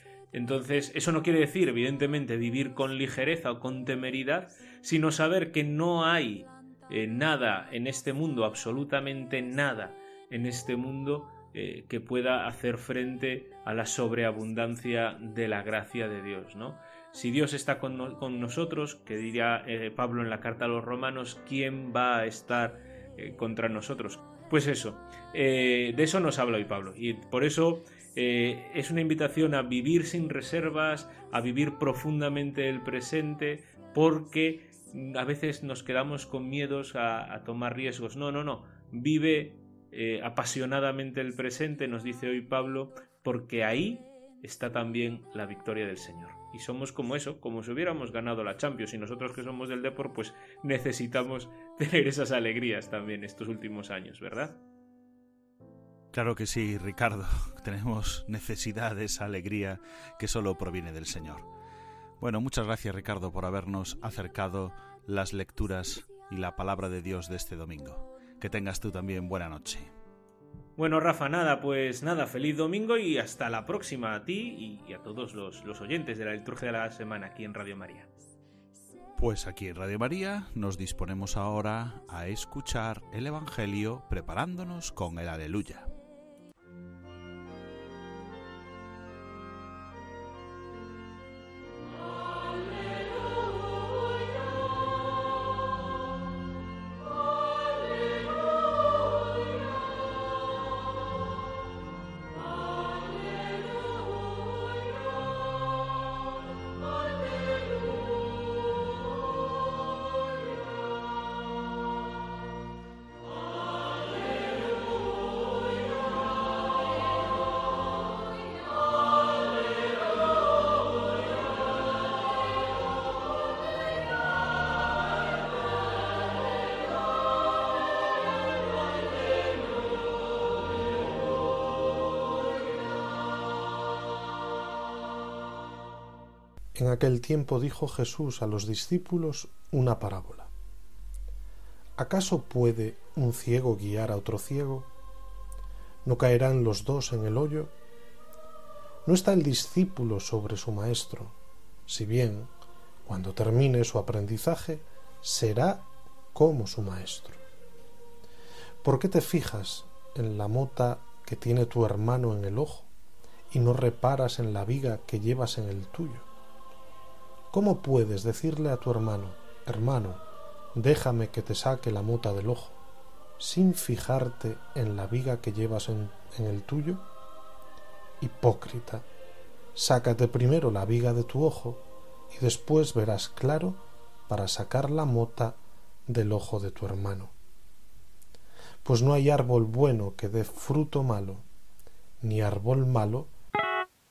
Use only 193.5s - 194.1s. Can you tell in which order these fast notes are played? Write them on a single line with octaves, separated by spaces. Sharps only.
G#4 E5 F#4